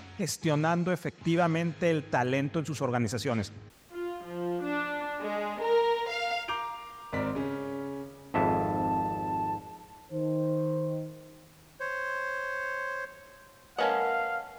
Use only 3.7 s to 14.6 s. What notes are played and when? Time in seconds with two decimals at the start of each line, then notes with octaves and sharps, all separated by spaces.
3.91 F4
4.22 F3
4.63 D4
5.21 G#3
5.60 A#4
6.09 F5
6.48 A#5 D6 G6 D7 F7
7.12 G#1 G#2 C4 A#4 D5 B6
7.35 C#3 C#4
8.34 G#1 F2 E5 A5
10.12 D#3 C5
11.80 C5 C#5
13.79 A3 C#4 A#4 B4 D#5 F5 F#5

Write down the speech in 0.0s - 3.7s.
gestionando efectivamente el talento en sus organizaciones.